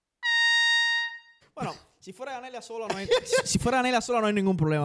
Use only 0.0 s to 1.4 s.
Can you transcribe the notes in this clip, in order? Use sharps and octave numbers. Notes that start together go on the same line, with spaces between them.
A#5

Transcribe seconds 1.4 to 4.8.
Bueno, si fuera Anelia sola, no hay, si fuera Anelia sola no hay ningún problema.